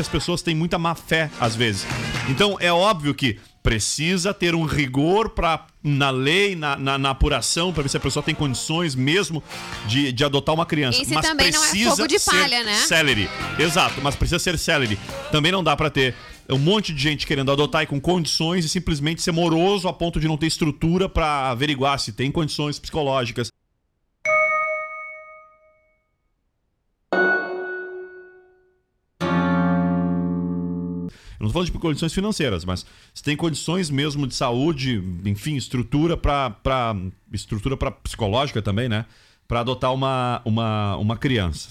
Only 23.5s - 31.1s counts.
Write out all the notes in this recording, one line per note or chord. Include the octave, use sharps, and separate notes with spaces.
D#5 D#6 C#7
F#4
F2 C#4 F4 G4